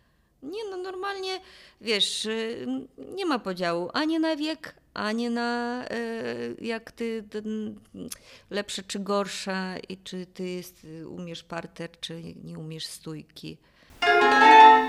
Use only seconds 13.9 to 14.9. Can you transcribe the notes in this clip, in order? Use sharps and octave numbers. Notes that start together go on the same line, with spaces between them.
F4 G#4
C4 G#5
G#5
D#4 F#4 A4 A5
A5
C4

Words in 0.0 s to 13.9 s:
Nie, no normalnie, wiesz, y, nie ma podziału ani na wiek, ani na y, jak ty ten, lepsza czy gorsza i czy ty jest, umiesz parter, czy nie umiesz stójki.